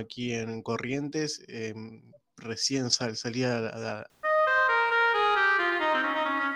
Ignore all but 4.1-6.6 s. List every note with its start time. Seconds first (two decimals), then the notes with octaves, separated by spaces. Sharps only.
4.24 D#5
4.47 C5
4.69 A#4
4.91 A#4
5.14 G#4
5.36 G4
5.59 F4
5.71 F4
5.80 D#4
5.94 C4
6.04 C#4
6.15 D#4
6.26 C#4
6.39 C#4